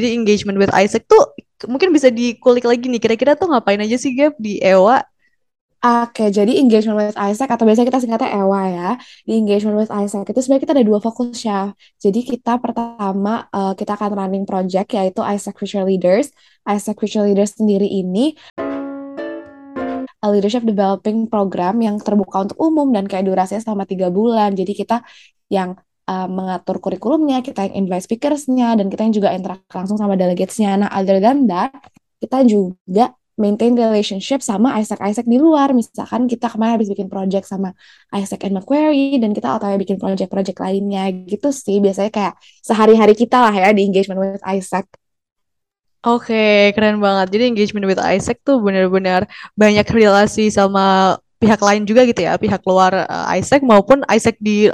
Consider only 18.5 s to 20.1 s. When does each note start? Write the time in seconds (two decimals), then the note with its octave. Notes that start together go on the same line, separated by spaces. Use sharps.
18.58 C#4 F4 G#4 B4 E5
19.17 E4 A4 D5
19.76 C4 F4 A#4 D5 F5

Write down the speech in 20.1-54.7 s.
a leadership developing program yang terbuka untuk umum dan kayak durasinya selama tiga bulan. Jadi kita yang uh, mengatur kurikulumnya, kita yang invite speakersnya, dan kita yang juga interaksi langsung sama delegatesnya. Nah, other than that, kita juga maintain relationship sama Isaac Isaac di luar. Misalkan kita kemarin habis bikin project sama Isaac and Macquarie dan kita otw bikin project-project lainnya gitu sih. Biasanya kayak sehari-hari kita lah ya di engagement with Isaac. Oke, okay, keren banget. Jadi engagement with Isaac tuh benar-benar banyak relasi sama pihak lain juga gitu ya, pihak luar uh, Isaac maupun Isaac di